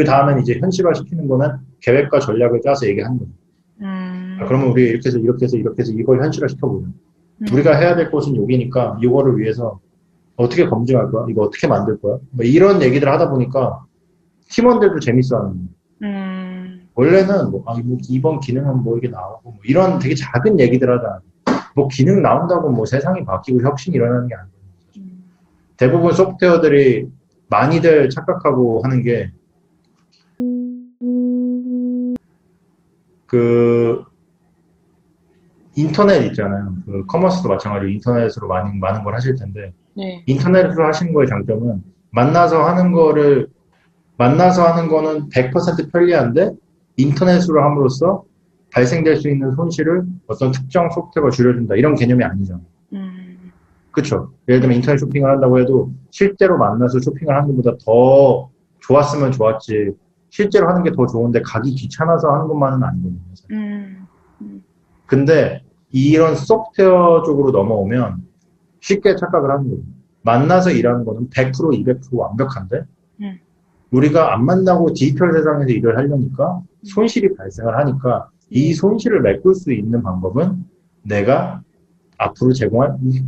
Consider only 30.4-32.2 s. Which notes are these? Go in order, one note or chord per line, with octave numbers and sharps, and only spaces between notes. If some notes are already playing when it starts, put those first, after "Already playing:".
Already playing: B3
B3
B3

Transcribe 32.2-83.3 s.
그, 인터넷 있잖아요. 그 커머스도 마찬가지로 인터넷으로 많이, 많은 걸 하실 텐데, 네. 인터넷으로 하시는 거의 장점은 만나서 하는 거를, 만나서 하는 거는 100% 편리한데, 인터넷으로 함으로써 발생될 수 있는 손실을 어떤 특정 소프트웨어가 줄여준다. 이런 개념이 아니잖아요. 음, 그쵸. 예를 들면 인터넷 쇼핑을 한다고 해도 실제로 만나서 쇼핑을 하는 것보다 더 좋았으면 좋았지. 실제로 하는 게더 좋은데 가기 귀찮아서 하는 것만은 아니거든요. 사실. 음, 근데 이런 소프트웨어 쪽으로 넘어오면 쉽게 착각을 하는 거예요. 만나서 일하는 거는 100% 200% 완벽한데 음. 우리가 안 만나고 디지털 세상에서 일을 하려니까 손실이 발생을 하니까 이 손실을 메꿀 수 있는 방법은 내가 앞으로 제공할 이